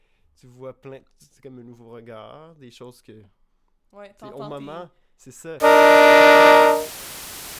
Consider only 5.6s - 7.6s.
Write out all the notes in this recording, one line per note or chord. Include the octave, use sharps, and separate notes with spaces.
D4 A#4 D#5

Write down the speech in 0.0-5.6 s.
tu vois plein. C'est comme un nouveau regard, des choses que. Ouais, Au t'entends des- moment, c'est ça.